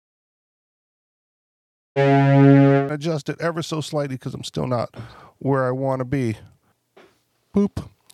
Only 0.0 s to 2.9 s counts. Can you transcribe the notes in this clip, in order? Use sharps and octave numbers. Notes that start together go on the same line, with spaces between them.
C#3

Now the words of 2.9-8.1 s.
to adjust it ever so slightly because I'm still not where I want to be. Boop.